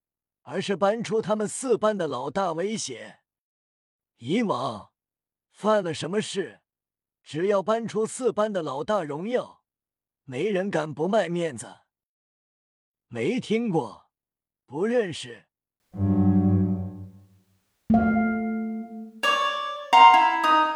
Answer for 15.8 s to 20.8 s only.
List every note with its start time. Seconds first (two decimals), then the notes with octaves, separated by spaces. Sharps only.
15.96 G2 F#3
17.90 A3 F5
19.23 C#5 D5 C#6
19.93 F5 F#5 A#5 C6
20.14 E4
20.44 D#4 D#6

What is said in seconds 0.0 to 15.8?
而是搬出他们四班的老大威胁。以往犯了什么事，只要搬出四班的老大荣耀，没人敢不卖面子。没听过，不认识，